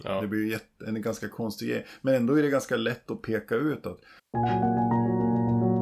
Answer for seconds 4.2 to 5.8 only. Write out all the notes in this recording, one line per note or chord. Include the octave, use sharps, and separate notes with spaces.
A#2 G#5
F#5
F#3 G#5
A#3 F#5
A#2 G#5
A#2 A#5
F#3
A#3
A#2
A#2
F#3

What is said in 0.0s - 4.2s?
Ja. Det blir ju jätte, en ganska konstig grej. Men ändå är det ganska lätt att peka ut att